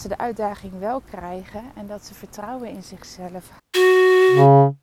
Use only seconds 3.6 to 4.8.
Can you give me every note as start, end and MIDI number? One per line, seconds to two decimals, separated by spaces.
3.74 4.40 66
4.31 4.65 49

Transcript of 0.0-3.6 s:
ze de uitdaging wel krijgen en dat ze vertrouwen in zichzelf